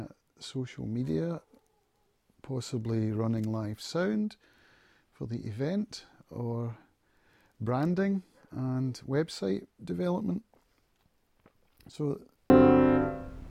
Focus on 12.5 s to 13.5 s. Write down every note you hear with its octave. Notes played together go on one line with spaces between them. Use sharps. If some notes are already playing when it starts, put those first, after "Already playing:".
Already playing: G2 D3 F#3 C4